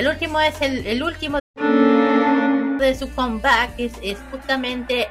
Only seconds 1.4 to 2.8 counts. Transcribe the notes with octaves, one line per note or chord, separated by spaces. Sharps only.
A#3 C#4 D4 A4